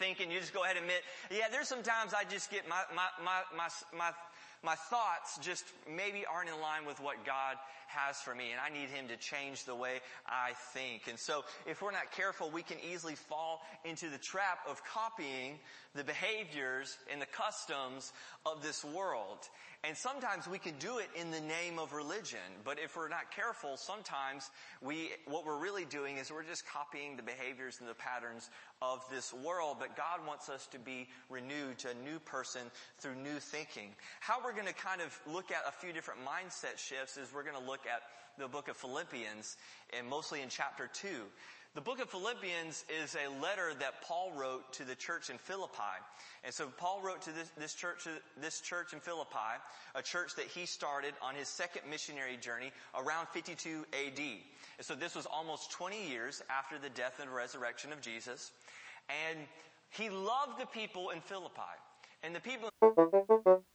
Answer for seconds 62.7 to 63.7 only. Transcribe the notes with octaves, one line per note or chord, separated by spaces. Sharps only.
A3
E3
G3
A3
F#3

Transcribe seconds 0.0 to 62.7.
thinking? You just go ahead and admit, yeah, there's some times I just get my, my, my, my, my my thoughts just maybe aren't in line with what God has for me and I need Him to change the way I think. And so if we're not careful, we can easily fall into the trap of copying the behaviors and the customs of this world. And sometimes we can do it in the name of religion, but if we're not careful, sometimes we, what we're really doing is we're just copying the behaviors and the patterns of this world, but God wants us to be renewed to a new person through new thinking. How we're going to kind of look at a few different mindset shifts is we're going to look at the book of Philippians and mostly in chapter 2. The book of Philippians is a letter that Paul wrote to the church in Philippi. And so Paul wrote to this, this, church, this church in Philippi, a church that he started on his second missionary journey around 52 AD. And so this was almost 20 years after the death and resurrection of Jesus. And he loved the people in Philippi. And the people